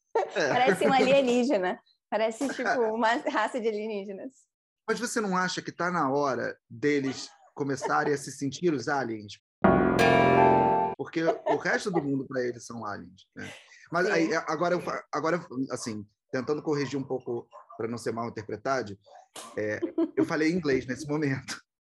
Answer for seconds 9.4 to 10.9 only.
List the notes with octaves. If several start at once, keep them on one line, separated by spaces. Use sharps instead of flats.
F1 C2 F#4
G3 A3 A#3
F5 G5 A5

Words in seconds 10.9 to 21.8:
Porque o resto do mundo para eles são aliens. Né? Mas aí, agora, eu fa- agora, assim, tentando corrigir um pouco para não ser mal interpretado, é, eu falei inglês nesse momento.